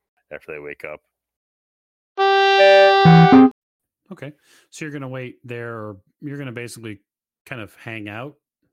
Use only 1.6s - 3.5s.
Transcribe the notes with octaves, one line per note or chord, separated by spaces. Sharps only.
G4
D5
E3 F#5
C4 G#4 G5